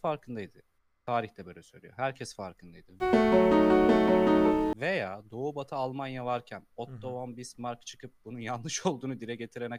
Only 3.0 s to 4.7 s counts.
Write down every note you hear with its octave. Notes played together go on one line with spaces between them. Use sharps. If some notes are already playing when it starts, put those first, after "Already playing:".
Already playing: F#4
A3
F#3
D#4
F#4
A3
F#3
D#4
A4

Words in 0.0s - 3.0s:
farkındaydı. Tarih de böyle söylüyor. Herkes farkındaydı.